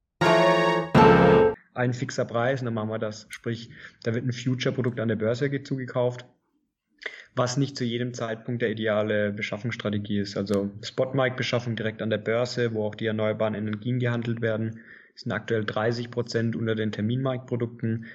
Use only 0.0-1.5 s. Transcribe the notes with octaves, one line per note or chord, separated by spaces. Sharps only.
E3 F3 A3 C#5 A#5
C#2 F#2 A#2 F3 A#3 C4 A4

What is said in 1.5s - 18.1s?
ein fixer Preis und dann machen wir das. Sprich, da wird ein Future-Produkt an der Börse zugekauft was nicht zu jedem Zeitpunkt der ideale Beschaffungsstrategie ist. Also Spot-Mic-Beschaffung direkt an der Börse, wo auch die erneuerbaren Energien gehandelt werden, sind aktuell 30 Prozent unter den Terminmarktprodukten.